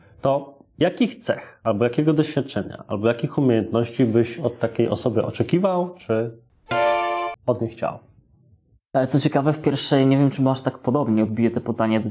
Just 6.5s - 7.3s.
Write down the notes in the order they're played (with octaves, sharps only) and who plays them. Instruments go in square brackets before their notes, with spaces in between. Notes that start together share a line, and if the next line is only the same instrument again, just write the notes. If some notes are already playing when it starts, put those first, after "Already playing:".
[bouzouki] F4 [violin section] A4 D5